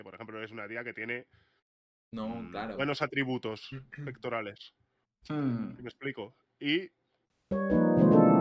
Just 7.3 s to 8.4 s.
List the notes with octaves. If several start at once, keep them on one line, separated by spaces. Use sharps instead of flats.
G3 C#5
F3 A#3 D#4 B4
C3 D#3 F3 G#3 A#3 C5
E3 A3 C4 D4 D#4 A4